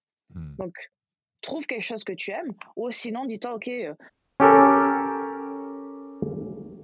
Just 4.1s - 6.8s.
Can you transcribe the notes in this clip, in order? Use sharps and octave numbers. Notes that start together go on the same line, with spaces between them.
C#4 G4 A4 A#4